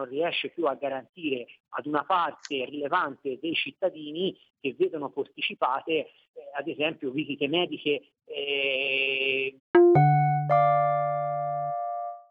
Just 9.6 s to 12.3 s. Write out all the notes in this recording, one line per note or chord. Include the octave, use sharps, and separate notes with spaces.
F4
D3 F#5
D5 F5 D6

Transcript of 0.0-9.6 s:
riesce più a garantire ad una parte rilevante dei cittadini che vedono posticipate eh, ad esempio visite mediche eh,